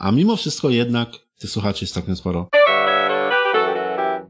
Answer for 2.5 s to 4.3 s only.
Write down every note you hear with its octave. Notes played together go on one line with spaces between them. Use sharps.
D5
G2 D3 C#5 E5
C#5 E5
A4 C#5
G4 B4
G4
F#2 E3 F#4 A4
G4
F#4 A4
E4 G4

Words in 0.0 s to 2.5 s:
A mimo wszystko jednak tych słuchaczy jest całkiem sporo.